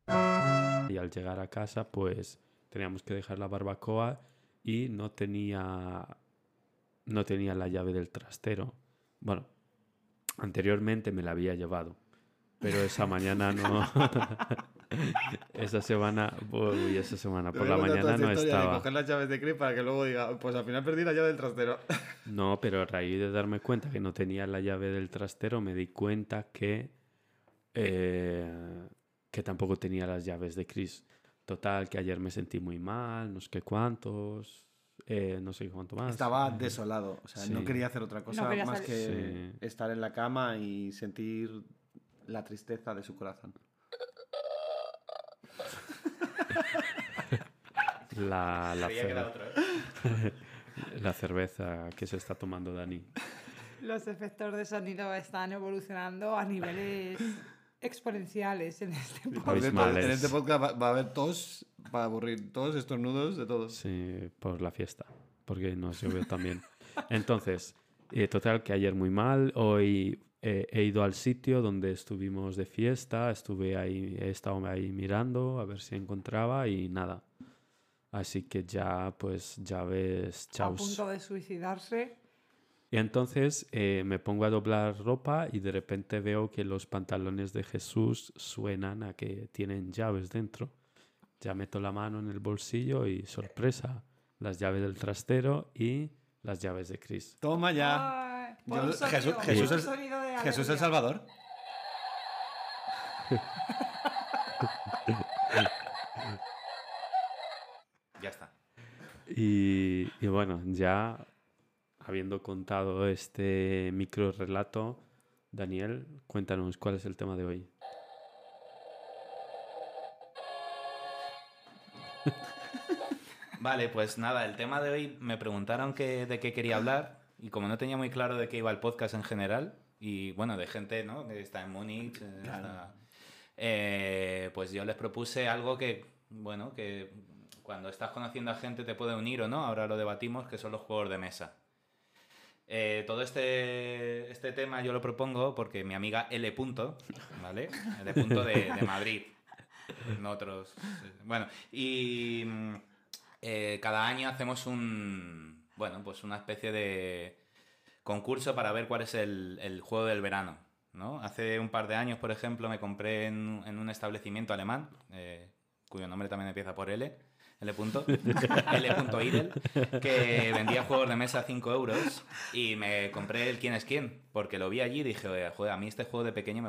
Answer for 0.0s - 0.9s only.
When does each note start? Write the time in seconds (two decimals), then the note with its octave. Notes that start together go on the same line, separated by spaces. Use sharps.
0.08 F#3 E5
0.42 C#3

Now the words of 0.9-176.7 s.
y al llegar a casa, pues teníamos que dejar la barbacoa y no tenía, no tenía la llave del trastero. Bueno, anteriormente me la había llevado, pero esa mañana no. esa semana, uy, esa semana por la mañana no estaba. coger las llaves de Chris para que luego diga, pues al final perdí la llave del trastero. No, pero a raíz de darme cuenta que no tenía la llave del trastero, me di cuenta que, eh, que tampoco tenía las llaves de Chris. Total, que ayer me sentí muy mal, no sé qué cuántos, eh, no sé cuánto más. Estaba desolado, o sea, no quería hacer otra cosa más salir. que estar en la cama y sentir la tristeza de su corazón. La, otro, ¿eh? la cerveza que se está tomando Dani. Los efectos de sonido están evolucionando a niveles exponenciales en este podcast. Abismales. en este podcast va, va a haber tos para aburrir, todos estornudos de todos. Sí, por la fiesta, porque nos llovió también. Entonces, eh, total, que ayer muy mal. Hoy eh, he ido al sitio donde estuvimos de fiesta, estuve ahí, he estado ahí mirando a ver si encontraba y nada. Así que ya, pues, ya ves, A chaus. punto de suicidarse. Y entonces eh, me pongo a doblar ropa y de repente veo que los pantalones de Jesús suenan a que tienen llaves dentro. Ya meto la mano en el bolsillo y sorpresa, las llaves del trastero y las llaves de Chris. Toma ya. Yo- sonido, Jesús, Jesús el, sonido de Jesús el alegría. Salvador. Ya está. Y, y bueno, ya habiendo contado este micro relato, Daniel, cuéntanos cuál es el tema de hoy. Vale, pues nada, el tema de hoy me preguntaron que, de qué quería hablar y como no tenía muy claro de qué iba el podcast en general y bueno, de gente ¿no? que está en Múnich, eh, está- eh, pues yo les propuse algo que, bueno, que cuando estás conociendo a gente te puede unir o no, ahora lo debatimos, que son los juegos de mesa. Eh, todo este, este tema yo lo propongo porque mi amiga L. Punto, ¿vale? L. Punto de, de Madrid. No otros. Bueno, y mm, eh, cada año hacemos un. Bueno, pues una especie de concurso para ver cuál es el, el juego del verano. ¿no? Hace un par de años, por ejemplo, me compré en, en un establecimiento alemán, eh, cuyo nombre también empieza por L. L. Punto, L. punto Idel, que vendía juegos de mesa a 5 euros y me compré el quién es quién, porque lo vi allí y dije, "Oye, joder, a mí este juego de pequeño me